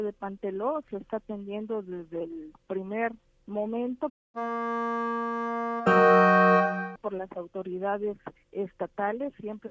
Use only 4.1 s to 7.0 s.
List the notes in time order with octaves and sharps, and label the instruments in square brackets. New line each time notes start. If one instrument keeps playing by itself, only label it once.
[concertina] A#3
[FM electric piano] F#3 A#4 E6 [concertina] F#4 D#5 G5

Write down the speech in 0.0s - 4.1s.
de Panteló se está atendiendo desde el primer momento